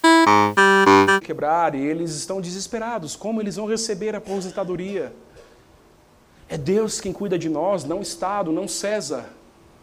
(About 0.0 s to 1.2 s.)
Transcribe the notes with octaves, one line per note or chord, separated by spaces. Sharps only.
E4
G#2
G3
G2
G3